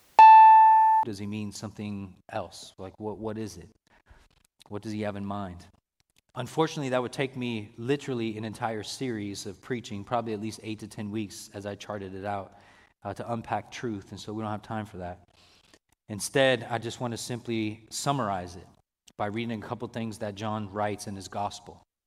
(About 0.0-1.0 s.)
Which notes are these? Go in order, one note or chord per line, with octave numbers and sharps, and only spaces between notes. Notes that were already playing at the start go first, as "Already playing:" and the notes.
A5